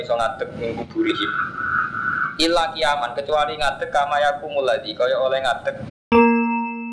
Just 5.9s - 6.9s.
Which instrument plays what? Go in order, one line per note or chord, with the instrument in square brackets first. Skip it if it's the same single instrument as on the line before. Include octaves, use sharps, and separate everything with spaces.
[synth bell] A#3 E7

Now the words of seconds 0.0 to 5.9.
iso ngadeg ning kuburihim illa kiaman kecuali ngadeg kama yakumuladi kaya oleh ngadeg